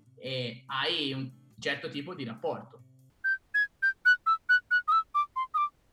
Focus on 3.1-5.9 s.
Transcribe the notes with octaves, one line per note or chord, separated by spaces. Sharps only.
G6
G#6
G6
F#6
E6
F#6
F#6
D#6
E6
D6
C6
D#6
D6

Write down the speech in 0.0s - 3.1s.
eh, hai un certo tipo di rapporto.